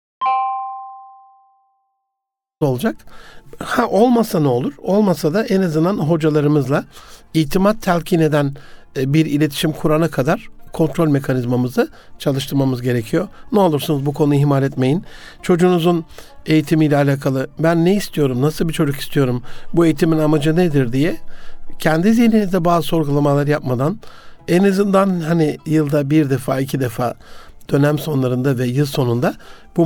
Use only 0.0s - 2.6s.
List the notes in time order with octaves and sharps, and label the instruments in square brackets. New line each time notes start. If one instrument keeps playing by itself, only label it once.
[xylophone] G5 C6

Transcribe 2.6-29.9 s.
olacak. Ha olmasa ne olur? Olmasa da en azından hocalarımızla itimat telkin eden e, bir iletişim kurana kadar kontrol mekanizmamızı çalıştırmamız gerekiyor. Ne olursunuz bu konuyu ihmal etmeyin. Çocuğunuzun eğitimiyle alakalı ben ne istiyorum, nasıl bir çocuk istiyorum, bu eğitimin amacı nedir diye kendi zihninizde bazı sorgulamalar yapmadan en azından hani yılda bir defa iki defa dönem sonlarında ve yıl sonunda bu